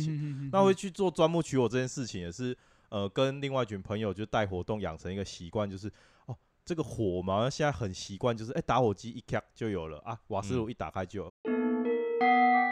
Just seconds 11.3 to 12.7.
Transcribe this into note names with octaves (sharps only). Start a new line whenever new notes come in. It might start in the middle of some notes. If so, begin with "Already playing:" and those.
A#3 B3 D#4 A4
A#4
B3 F#5 D#6 B6 C7
G5 D6 B6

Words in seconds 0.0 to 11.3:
情那会去做钻木取火这件事情，也是呃跟另外一群朋友就带活动养成一个习惯，就是哦。这个火嘛，现在很习惯，就是哎、打火机一开就有了啊，瓦斯炉一打开就有了。